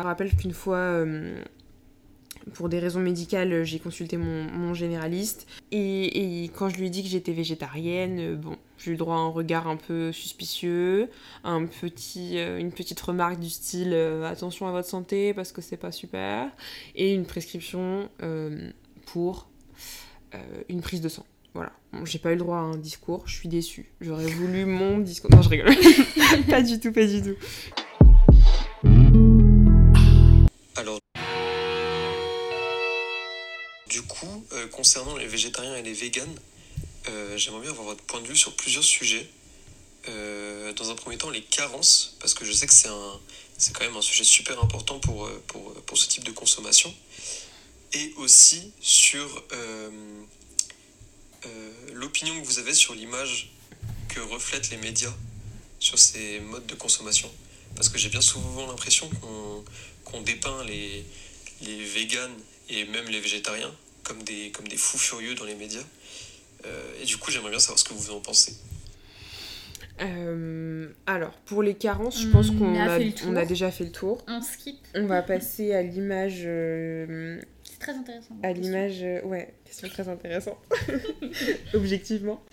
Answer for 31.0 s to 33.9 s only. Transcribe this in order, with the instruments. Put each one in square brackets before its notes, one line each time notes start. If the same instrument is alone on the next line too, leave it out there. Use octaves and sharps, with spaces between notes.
[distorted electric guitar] E2 E3 [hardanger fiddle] F#4 A#4
[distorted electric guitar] E5